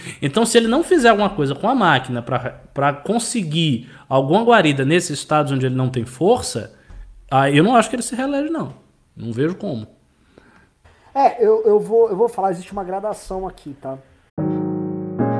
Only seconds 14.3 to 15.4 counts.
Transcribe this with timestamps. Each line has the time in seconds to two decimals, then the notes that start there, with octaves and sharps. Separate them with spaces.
14.38 G#2 D#3 F#3
15.19 A#2 G#3 C#4